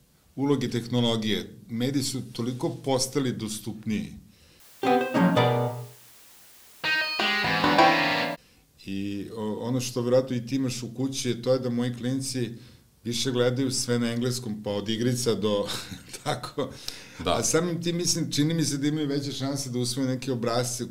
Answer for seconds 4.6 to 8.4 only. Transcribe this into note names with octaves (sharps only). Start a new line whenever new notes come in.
B3 C4 G4
C5
F3 F#3 A#3 C#4 D#4
B2 B3 G#4 A#4 D5 B5
D#4
D#5
G#3 G4
G#2 E3 B3 C4
F#3 B3 C4 D4
A#3 B3 C#4 E4 C5 G5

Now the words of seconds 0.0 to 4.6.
uloge tehnologije. Mediji su toliko postali dostupniji